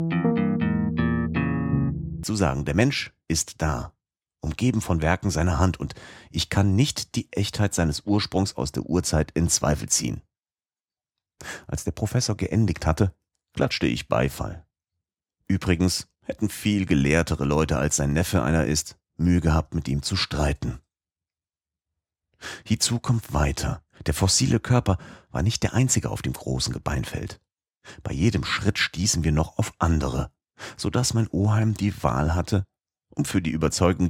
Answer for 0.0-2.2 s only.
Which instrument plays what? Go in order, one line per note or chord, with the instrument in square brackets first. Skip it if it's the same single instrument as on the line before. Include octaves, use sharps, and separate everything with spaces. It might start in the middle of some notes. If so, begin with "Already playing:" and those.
Already playing: [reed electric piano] E3
[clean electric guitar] F2
[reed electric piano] A#3
[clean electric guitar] G2
[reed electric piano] E2 [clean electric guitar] G#2
[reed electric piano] E2 [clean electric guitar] A#2
[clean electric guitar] A#2 C#3 [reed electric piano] E3
[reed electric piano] C#2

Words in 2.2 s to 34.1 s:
zu sagen, der Mensch ist da, umgeben von Werken seiner Hand, und ich kann nicht die Echtheit seines Ursprungs aus der Urzeit in Zweifel ziehen. Als der Professor geendigt hatte, klatschte ich Beifall. Übrigens hätten viel gelehrtere Leute als sein Neffe einer ist, Mühe gehabt, mit ihm zu streiten. Hierzu kommt weiter. Der fossile Körper war nicht der einzige auf dem großen Gebeinfeld. Bei jedem Schritt stießen wir noch auf andere, so dass mein Oheim die Wahl hatte, um für die Überzeugung